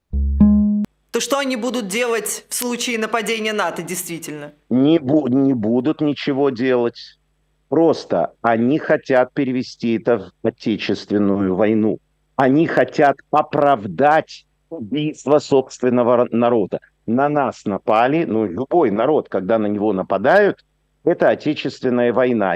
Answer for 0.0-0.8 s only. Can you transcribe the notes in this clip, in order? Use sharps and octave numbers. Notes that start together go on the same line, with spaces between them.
C#2
G#3